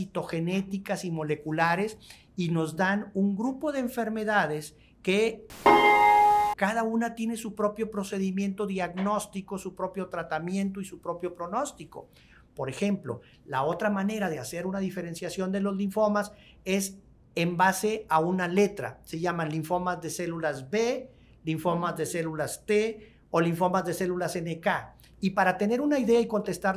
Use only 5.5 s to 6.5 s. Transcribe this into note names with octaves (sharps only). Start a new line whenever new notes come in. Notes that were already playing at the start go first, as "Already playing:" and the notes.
G#4 A#5 C6